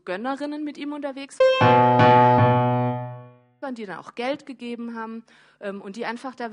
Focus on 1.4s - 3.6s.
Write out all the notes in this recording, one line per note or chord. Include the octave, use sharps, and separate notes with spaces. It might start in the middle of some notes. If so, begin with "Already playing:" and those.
Already playing: C5
B2
B2
B2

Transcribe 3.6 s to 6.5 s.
waren, die dann auch Geld gegeben haben ähm, und die einfach da